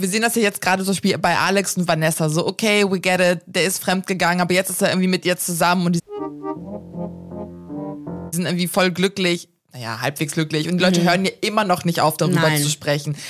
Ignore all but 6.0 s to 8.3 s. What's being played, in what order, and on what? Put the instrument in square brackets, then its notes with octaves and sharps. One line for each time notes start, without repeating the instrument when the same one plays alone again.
[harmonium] G#4
[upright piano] D3 [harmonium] D#4 G4
[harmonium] D#4 G4
[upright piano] F1
[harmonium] G3
F3 G#3
[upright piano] F1 [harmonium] F3 G#3
[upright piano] F2 [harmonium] F3 G#3
[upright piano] D3 [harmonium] D#3 G3
[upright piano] F1